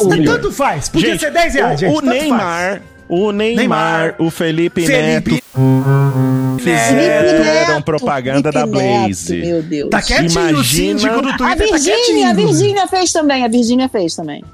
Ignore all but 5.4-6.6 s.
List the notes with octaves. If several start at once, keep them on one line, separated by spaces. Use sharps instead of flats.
C3
C#3
C3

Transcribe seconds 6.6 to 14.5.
fizeram Felipe propaganda da Felipe Neto, Blaze. meu Deus. Tá quietinho o Imagina- síndico do A Twitter, tá Virgínia, quietinho. a Virgínia fez também, a Virgínia fez também.